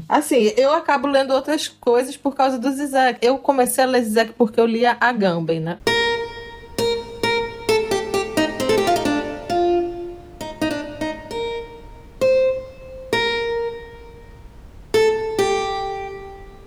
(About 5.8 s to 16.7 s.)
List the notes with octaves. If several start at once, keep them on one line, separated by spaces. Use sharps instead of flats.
A#4
A#4
A#4
A4
G4
G4
D#4
C4
A4
G4
F4
D#4
D4
F4
D#4
D#4
D4
D#4
A#4
C5
A#4
A4
G4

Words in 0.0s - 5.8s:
assim, eu acabo lendo outras coisas por causa do Zizek. Eu comecei a ler Zizek porque eu lia Agamben, né?